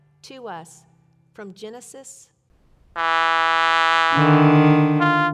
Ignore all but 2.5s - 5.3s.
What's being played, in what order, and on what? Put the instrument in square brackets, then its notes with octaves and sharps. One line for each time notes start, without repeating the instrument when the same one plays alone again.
[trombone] E3
[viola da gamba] D3 D#3
[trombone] F4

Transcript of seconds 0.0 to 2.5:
to us from Genesis